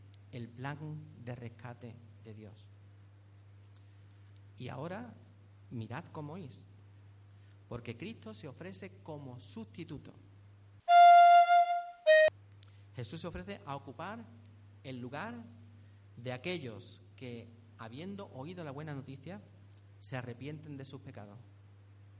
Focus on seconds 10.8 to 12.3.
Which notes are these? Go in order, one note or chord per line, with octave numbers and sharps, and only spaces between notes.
F5
D#5